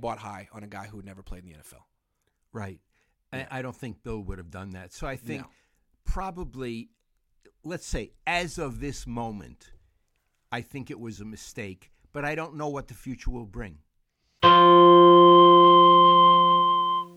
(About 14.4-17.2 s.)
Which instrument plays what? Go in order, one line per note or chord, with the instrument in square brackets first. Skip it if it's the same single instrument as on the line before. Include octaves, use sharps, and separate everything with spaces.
[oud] F3 [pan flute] C6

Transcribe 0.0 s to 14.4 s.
bought high on a guy who had never played in the NFL. Right. I, I don't think Bill would have done that. So I think No. probably, let's say, as of this moment, I think it was a mistake, but I don't know what the future will bring.